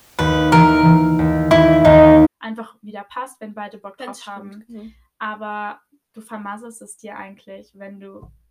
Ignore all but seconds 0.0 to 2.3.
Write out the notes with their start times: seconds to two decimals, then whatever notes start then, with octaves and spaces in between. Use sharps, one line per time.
0.19 D#2 B4
0.52 E3 A#4
0.85 E3
1.19 D#2
1.51 D#2 E4
1.85 D#2 D#4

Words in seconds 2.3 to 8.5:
einfach wieder passt, wenn beide Bock drauf haben. genau. aber du vermasselst es dir eigentlich, wenn du